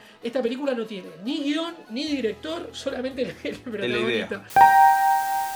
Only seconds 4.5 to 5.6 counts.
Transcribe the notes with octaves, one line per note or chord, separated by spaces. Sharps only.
G5 A#5